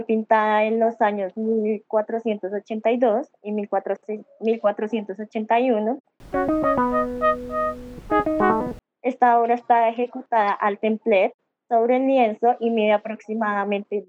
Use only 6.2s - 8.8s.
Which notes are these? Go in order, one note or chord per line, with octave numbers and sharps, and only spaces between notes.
C#4 F#4
D#4
C#4 D#5
B3
D#5
D#5
D#5
D#4 G#4
D#4
G#3 F#4
A3
B3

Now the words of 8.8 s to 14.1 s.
Esta obra está ejecutada al templet sobre el lienzo y mide aproximadamente